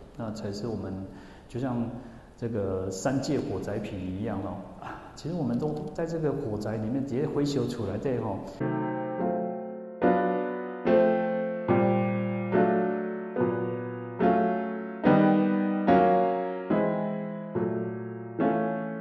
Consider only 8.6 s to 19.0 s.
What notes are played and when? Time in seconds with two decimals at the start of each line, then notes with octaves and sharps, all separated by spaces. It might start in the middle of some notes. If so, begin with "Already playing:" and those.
Already playing: C3 D#3 F#3 A3 C4
9.17 F#3 A3 C4 F4
10.02 F#3 B3 D4 F4
10.85 F3 A3 C4
11.68 A#2 G3 C4
12.52 F#3 A3 D4 F4
13.36 A#2 F#3 B3
14.19 F#3 A3 C#4 F4
15.04 D#3 G3 B3 D#4
15.87 F#3 A#3 C#4 F4
16.70 E3 G#3 C4 E4
17.55 A#2 F#3 A3
18.39 E3 A3 C#4 F4